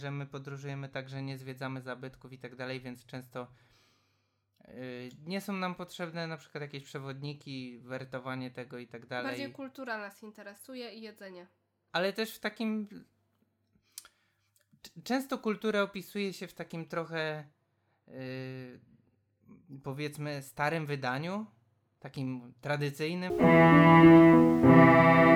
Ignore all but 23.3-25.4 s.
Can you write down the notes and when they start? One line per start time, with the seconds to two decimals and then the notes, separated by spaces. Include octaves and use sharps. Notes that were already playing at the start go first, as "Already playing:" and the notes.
Already playing: F4 G#4
23.41 E3 B3
23.72 D4
24.03 E4
24.33 B3
24.63 C3 E3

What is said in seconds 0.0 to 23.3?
że my podróżujemy tak, że nie zwiedzamy zabytków i tak dalej, więc często yy, nie są nam potrzebne na przykład jakieś przewodniki, wertowanie tego i tak dalej. Bardziej kultura nas interesuje i jedzenie. Ale też w takim. Często kulturę opisuje się w takim trochę yy, powiedzmy starym wydaniu, takim tradycyjnym